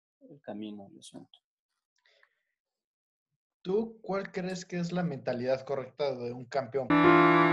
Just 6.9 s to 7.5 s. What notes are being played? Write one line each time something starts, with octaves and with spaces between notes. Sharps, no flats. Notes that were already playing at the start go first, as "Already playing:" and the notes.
Already playing: E3 D4
F4